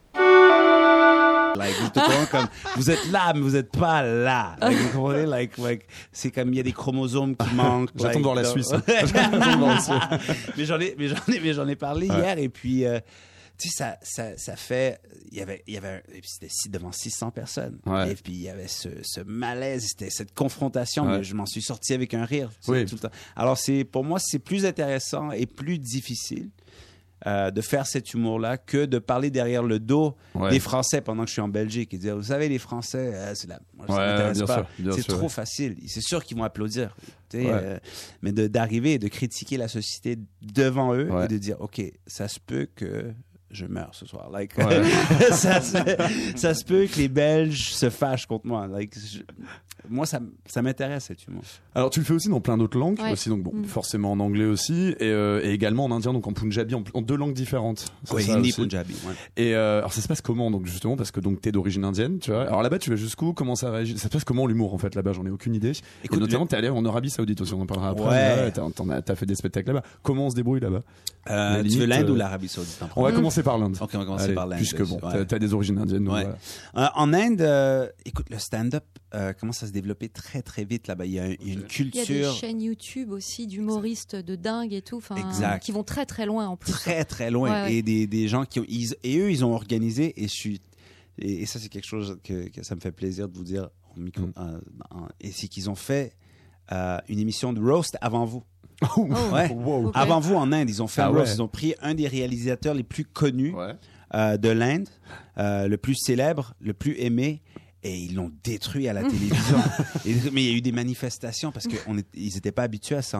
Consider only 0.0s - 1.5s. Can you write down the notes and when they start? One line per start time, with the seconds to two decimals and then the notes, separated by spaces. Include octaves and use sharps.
0.16 D4 F#4
0.49 E4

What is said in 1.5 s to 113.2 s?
Like, vous, comme, êtes là, mais vous êtes pas là. Like, vous comprenez? Like, like, c'est comme il y a des chromosomes qui manquent. Suisse. J'attends de voir la Suisse. mais j'en ai, mais j'en ai, mais j'en ai parlé Ouais. hier et puis, euh, tu sais, ça, ça, ça fait, il y avait, il y avait, un- et puis c'était devant 600 personnes. Ouais. Et puis il y avait ce, ce malaise, c'était cette confrontation, Ouais. mais je m'en suis sorti avec un rire. Oui. tout le temps. Alors c'est, pour moi, c'est plus intéressant et plus difficile. euh, de faire cet humour-là que de parler derrière le dos Ouais. des Français pendant que je suis en Belgique et dire vous savez les Français euh, c'est la Ouais, pas c'est trop ouais. facile c'est sûr qu'ils vont applaudir euh, mais d'arriver et de critiquer la société devant eux et de dire ok ça se peut que je meurs ce soir like Ouais. ça, se, ça se peut que les Belges se fâchent contre moi like je- moi ça ça m'intéresse cet humour Alors, tu le fais aussi dans plein d'autres langues, Ouais. aussi, donc bon, Mm. forcément en anglais aussi, et, euh, et également en indien, donc en punjabi, en, en deux langues différentes. C'est oui ça hindi punjabi ouais. Et euh, alors ça se passe comment donc justement parce que donc t'es d'origine indienne, tu vois. Alors là-bas tu vas jusqu'où? Comment ça réagit? Ça se passe comment l'humour en fait là-bas? J'en ai aucune idée. Écoute, et notamment t'es allé en Arabie Saoudite aussi, on en parlera après. Ouais. T'as, as- fait des spectacles là-bas. Comment on se débrouille là-bas? Euh, tu veux l'Inde euh, ou l'Arabie Saoudite? En On va premier commencer par l'Inde. Ok, on va commencer Allez, par l'Inde. Puisque bon, Ouais. t'as, des origines indiennes. donc Ouais. voilà. Euh, en Inde, euh, écoute, le stand-up euh, commence à se développer très très vite là-bas. Il y a, un- il y a une Il y a des culture chaînes YouTube aussi d'humoristes de dingue et tout, enfin, Exact. qui vont très très loin en plus. très très loin Ouais, ouais. et des, des gens qui ont ils- et eux ils ont organisé et je suis et, et ça c'est quelque chose que, que ça me fait plaisir de vous dire au micro Mm. euh, en- et c'est qu'ils ont fait euh, une émission de roast avant vous. Oh, Ouais. wow. Ok. Avant vous en Inde, ils ont fait Ah un roast. ouais. Ils ont pris un des réalisateurs les plus connus Ouais. euh, de l'Inde, euh, le plus célèbre, le plus aimé. Et ils l'ont détruit à la télévision. Et- mais il y a eu des manifestations parce qu'ils n'étaient pas habitués à ça